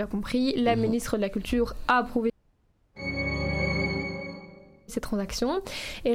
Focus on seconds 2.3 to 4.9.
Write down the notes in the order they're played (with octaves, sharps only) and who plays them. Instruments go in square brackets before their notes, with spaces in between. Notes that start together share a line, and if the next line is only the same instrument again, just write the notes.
[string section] D2 G#2 F3 G3 C#4 C#7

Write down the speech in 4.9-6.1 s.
ces transactions. Et